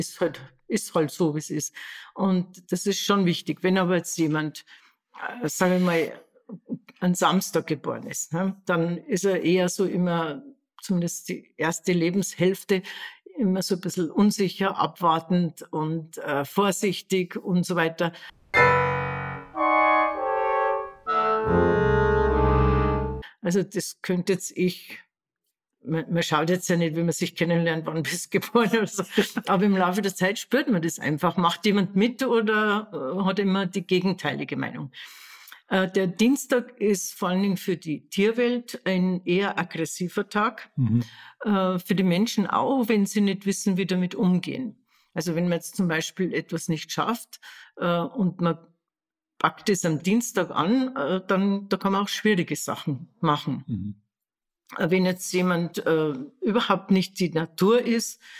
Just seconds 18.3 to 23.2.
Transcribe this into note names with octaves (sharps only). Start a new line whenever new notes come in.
F#1 B4 E6 A6 C7
D#4 D5 F#5 G#5 C6 C#6
G4 A4 C5 C#5
A3 E4 F#5 E6
F2 G#3
C2
D#3 G#3 D4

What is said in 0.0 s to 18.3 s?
ist halt ist halt so, wie es ist. Und das ist schon wichtig. Wenn aber jetzt jemand, äh, sagen wir mal, an Samstag geboren ist, ne, dann ist er eher so immer, zumindest die erste Lebenshälfte, immer so ein bisschen unsicher, abwartend und äh, vorsichtig und so weiter.